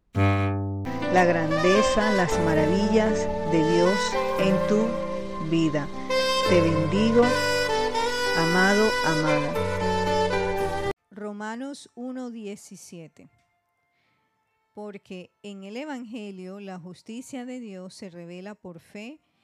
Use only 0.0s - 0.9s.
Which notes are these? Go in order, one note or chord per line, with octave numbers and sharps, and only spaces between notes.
G2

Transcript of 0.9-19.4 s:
la grandeza, las maravillas de Dios en tu vida. Te bendigo amado, amada. Romanos 1:17 Porque en el Evangelio la justicia de Dios se revela por fe